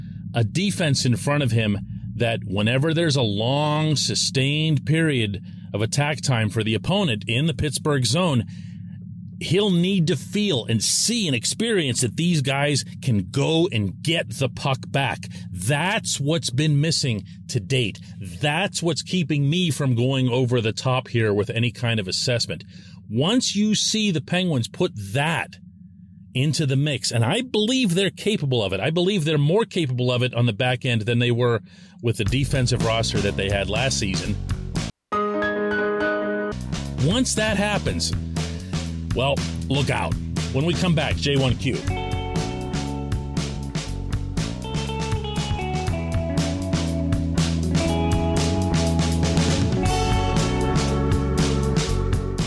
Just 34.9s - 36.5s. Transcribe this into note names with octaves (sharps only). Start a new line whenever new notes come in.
G#3 D#6
D#4
G#6
G#3
F#6
G#3
D#4 F#6
G#3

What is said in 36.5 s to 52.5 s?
Once that happens, well, look out. When we come back, J1Q.